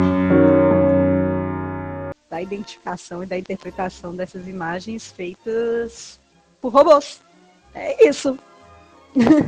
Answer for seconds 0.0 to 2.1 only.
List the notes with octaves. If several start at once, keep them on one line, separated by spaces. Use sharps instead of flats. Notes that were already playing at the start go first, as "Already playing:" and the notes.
Already playing: F#2
D#3 F#3 C#4
F#2